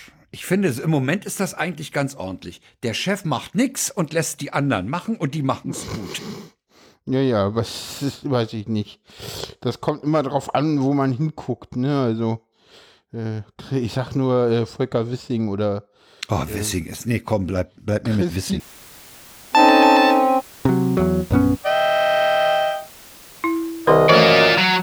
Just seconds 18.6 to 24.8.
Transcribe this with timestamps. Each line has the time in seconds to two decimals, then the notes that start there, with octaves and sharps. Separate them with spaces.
19.55 C4 C#4 D#4 A4 A5
20.65 C3 F#3
20.97 E2 F#3
21.30 A#1 F#2 B3 C#4
21.66 D#5 E5 G5
23.44 E4
23.87 C2 D#3 B4 D#5 C6
24.09 F#2 E3 A3 F4 A4 D5
24.57 F#3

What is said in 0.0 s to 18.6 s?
ich finde, im Moment ist das eigentlich ganz ordentlich. Der Chef macht nix und lässt die anderen machen und die machen's gut. Ja, ja, was ist, weiß ich nicht. Das kommt immer drauf an, wo man hinguckt, ne? Also, ich sag nur äh, Volker Wissing oder Oh, Wissing ist, nee, komm, bleib, bleib mir mit Wissing.